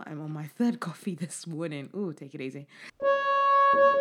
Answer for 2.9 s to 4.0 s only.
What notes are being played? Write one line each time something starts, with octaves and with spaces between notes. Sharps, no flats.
C#5
C#5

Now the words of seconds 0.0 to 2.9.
I'm on my third coffee this morning. Ooh, take it easy.